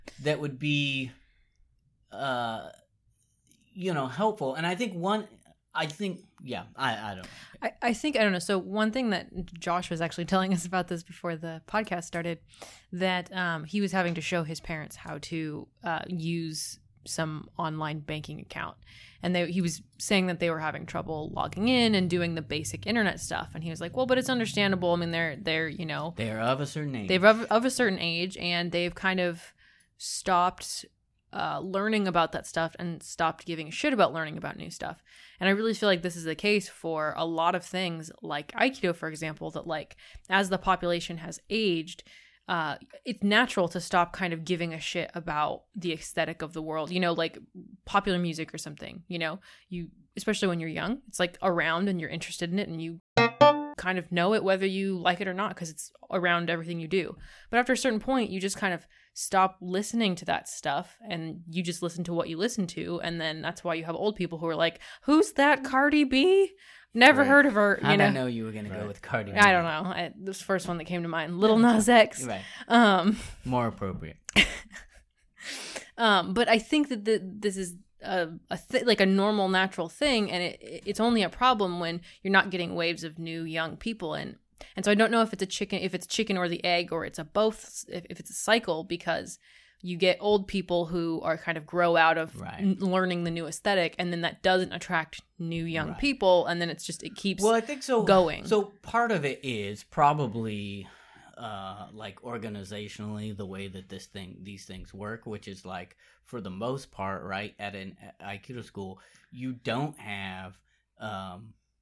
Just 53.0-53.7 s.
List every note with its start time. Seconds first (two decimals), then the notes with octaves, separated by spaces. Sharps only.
53.17 A#3
53.41 D4